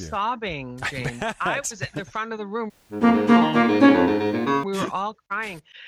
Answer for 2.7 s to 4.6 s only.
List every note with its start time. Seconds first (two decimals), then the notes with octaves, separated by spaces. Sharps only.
2.92 G#2
3.01 F2 A#3
3.14 G#2
3.28 C#3 A#3
3.35 F3
3.41 D#3
3.54 A#2 A#3
3.68 G#2
3.80 A#2 C#4
3.87 G#2
3.93 F2
4.07 G#2
4.20 G#2
4.33 A#2
4.46 C#3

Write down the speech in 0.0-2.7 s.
gave you. sobbing, James. I was at the front of the room.